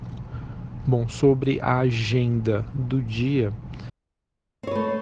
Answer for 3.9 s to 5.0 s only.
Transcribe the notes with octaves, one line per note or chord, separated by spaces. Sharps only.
A3 C4 B4 C#5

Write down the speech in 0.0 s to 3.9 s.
Bom, sobre a agenda do dia,